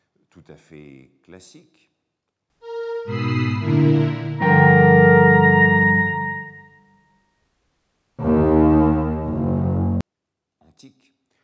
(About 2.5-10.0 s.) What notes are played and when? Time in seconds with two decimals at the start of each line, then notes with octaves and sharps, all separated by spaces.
2.60 A#4
3.04 G#2 B2 B5 D#6 E6 C7
3.58 A#2 D3 E4 A#4
4.40 G2 D3 F3 A#4 G5 A#5
8.22 D#2
9.25 F#1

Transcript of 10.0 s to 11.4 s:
antique,